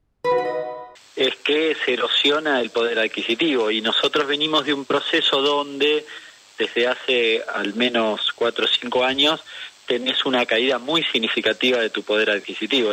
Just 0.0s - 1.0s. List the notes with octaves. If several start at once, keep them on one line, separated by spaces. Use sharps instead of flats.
B4
F#4
B4
D#5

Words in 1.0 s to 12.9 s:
es que se erosiona el poder adquisitivo. Y nosotros venimos de un proceso donde desde hace al menos cuatro o cinco años tenés una caída muy significativa de tu poder adquisitivo.